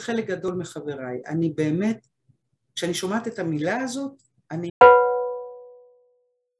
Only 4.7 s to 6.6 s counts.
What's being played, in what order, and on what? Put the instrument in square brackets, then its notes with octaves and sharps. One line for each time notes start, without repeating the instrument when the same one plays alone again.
[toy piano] B4 C#5 F#5 B5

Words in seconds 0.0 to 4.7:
חלק גדול מחבריי, אני באמת, כשאני שומעת את המילה הזאת, אני